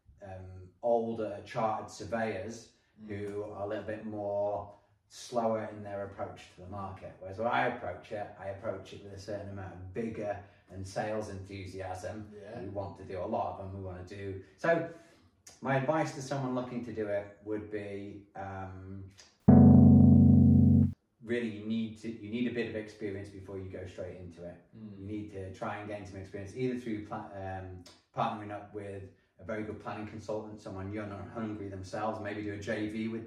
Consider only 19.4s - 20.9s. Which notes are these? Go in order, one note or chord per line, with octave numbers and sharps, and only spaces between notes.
F#2 C#3 G3 A3 B3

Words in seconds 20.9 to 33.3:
really you need to you need a bit of experience before you go straight into it. Mm. You need to try and gain some experience either through pla- um, partnering up with a very good planning consultant, someone young and hungry themselves, maybe do a JV with